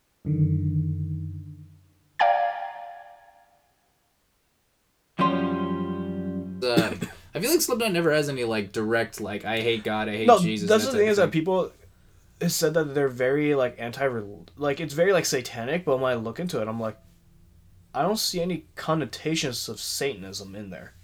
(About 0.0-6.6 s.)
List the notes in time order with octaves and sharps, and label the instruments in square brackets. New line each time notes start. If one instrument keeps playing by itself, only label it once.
[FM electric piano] F#2 D3 D#3
[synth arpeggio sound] D5 F5 G5 A#5 G#6
[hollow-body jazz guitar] F#2 F3 G3 C#4 C6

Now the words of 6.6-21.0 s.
Uh, I feel like Slipknot never has any like direct like I hate God, I hate No, Jesus. that's that the thing is that people have said that they're very like anti, like it's very like satanic. But when I look into it, I'm like, I don't see any connotations of Satanism in there.